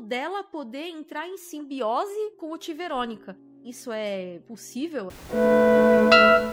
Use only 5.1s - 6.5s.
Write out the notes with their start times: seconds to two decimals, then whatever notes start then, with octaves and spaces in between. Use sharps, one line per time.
5.33 A3 B4
6.12 E5 E6 F6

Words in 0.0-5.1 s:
dela poder entrar em simbiose com o T. Verônica. Isso é possível,